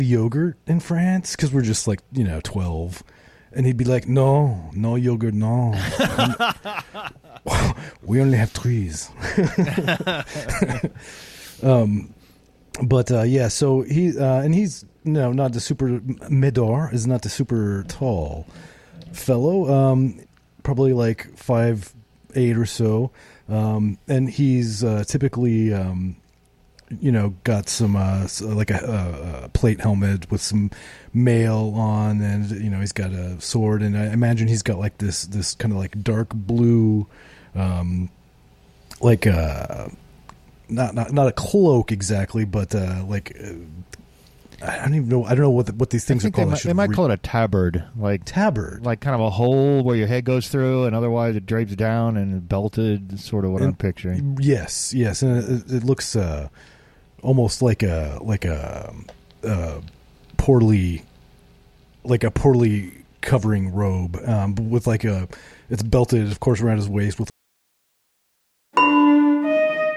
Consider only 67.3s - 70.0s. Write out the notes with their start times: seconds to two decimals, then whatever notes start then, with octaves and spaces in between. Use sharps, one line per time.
68.77 D4 B5
69.44 D#5